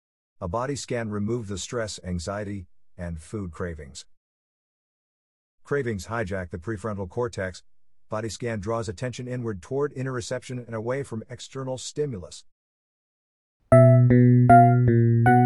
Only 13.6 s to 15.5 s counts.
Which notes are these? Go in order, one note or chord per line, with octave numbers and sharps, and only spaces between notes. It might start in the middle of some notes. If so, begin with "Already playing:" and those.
B2 E5
B2
B2 F5
A#2
B2 F#5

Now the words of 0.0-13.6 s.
A body scan remove the stress, anxiety, and food cravings. Cravings hijack the prefrontal cortex. Body scan draws attention inward toward interoception and away from external stimulus.